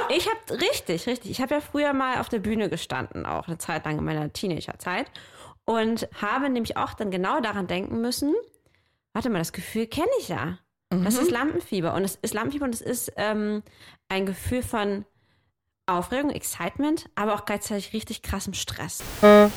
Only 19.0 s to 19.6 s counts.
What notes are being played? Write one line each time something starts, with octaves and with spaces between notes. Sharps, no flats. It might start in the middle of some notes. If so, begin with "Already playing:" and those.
G#3